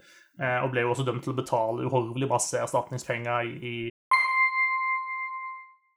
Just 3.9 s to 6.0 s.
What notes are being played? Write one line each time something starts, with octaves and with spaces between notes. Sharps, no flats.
C6 C7